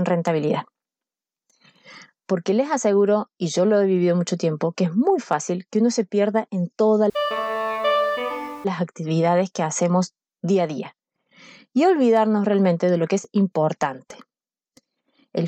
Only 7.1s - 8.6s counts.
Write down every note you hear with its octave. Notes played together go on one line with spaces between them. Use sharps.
D5
A3
D5
B3
D4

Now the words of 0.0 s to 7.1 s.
rentabilidad. Porque les aseguro, y yo lo he vivido mucho tiempo, que es muy fácil que uno se pierda en todas